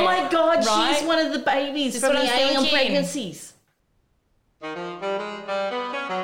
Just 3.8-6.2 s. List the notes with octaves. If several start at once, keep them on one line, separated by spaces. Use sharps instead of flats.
D#3
F3
G3
G#3
G3
B3
C#4
F#3